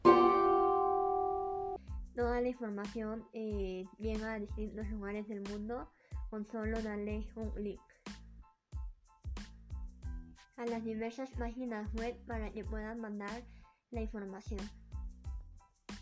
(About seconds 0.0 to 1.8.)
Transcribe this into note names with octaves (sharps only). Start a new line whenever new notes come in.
F4 G4 F#5 G5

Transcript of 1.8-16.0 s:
toda la información eh, llega a distintos lugares del mundo con solo darle un clic a las diversas páginas web para que puedan mandar la información.